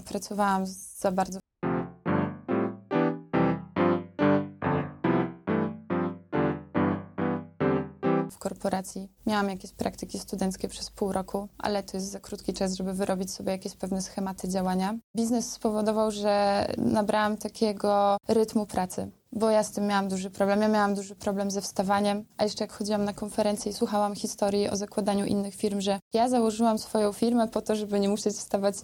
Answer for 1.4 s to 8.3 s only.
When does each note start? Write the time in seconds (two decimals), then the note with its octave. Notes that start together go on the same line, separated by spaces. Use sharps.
1.63 D2 C3 F3
2.06 G1 G2 D3 F3 A3
2.48 A2 G3 C4 F4
2.91 E3 B3 D4 G4
3.33 F2 C3 E3 G3
3.76 G2 F3 C4 F4
4.19 G2 D3 G3 D4
4.62 G1 F2 D3
5.04 C2 C3 F3 B3 E4
5.47 G2 E3 A3
5.90 G2 F3 C4
6.33 E2 D3 G3 D4 F4
6.75 G1 G2 E3 B3 D4
7.18 G2 E3 B3
7.60 E2 D3 G3 C4 G4
8.03 E3 G3 C4 G4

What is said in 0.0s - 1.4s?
pracowałam za bardzo